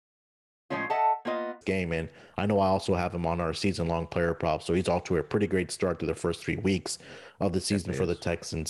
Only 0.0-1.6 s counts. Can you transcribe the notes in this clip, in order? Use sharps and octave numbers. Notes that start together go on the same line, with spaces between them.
A2 F3 G#3 C#4 F4
A4 D#5 E5 F#5 A5
A#3 B3 F4 D#5